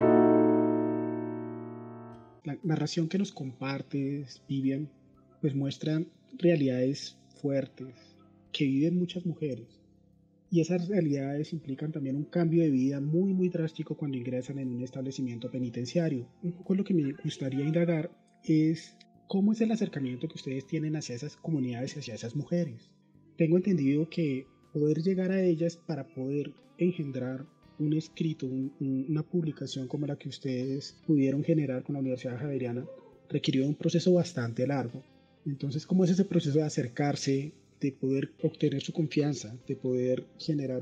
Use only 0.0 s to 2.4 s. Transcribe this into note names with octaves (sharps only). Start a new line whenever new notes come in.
A#2 D#4 E4 F#4 A4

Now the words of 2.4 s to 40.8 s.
La narración que nos compartes, Vivian, pues muestra realidades fuertes que viven muchas mujeres. Y esas realidades implican también un cambio de vida muy, muy drástico cuando ingresan en un establecimiento penitenciario. Un poco lo que me gustaría indagar es cómo es el acercamiento que ustedes tienen hacia esas comunidades y hacia esas mujeres. Tengo entendido que poder llegar a ellas para poder engendrar un escrito, una publicación como la que ustedes pudieron generar con la Universidad Javeriana requirió un proceso bastante largo. Entonces, ¿cómo es ese proceso de acercarse, de poder obtener su confianza, de poder generar